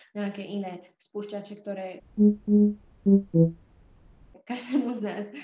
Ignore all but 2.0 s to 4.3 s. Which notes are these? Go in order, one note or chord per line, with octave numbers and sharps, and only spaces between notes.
G#3
G#3
G3
E3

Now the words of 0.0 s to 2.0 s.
nejaké iné spúšťače, ktoré